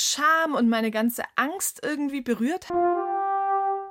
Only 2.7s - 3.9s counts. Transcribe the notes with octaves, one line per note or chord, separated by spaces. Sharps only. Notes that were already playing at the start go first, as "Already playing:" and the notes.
Already playing: F4
G4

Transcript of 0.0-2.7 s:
Scham und meine ganze Angst irgendwie berührt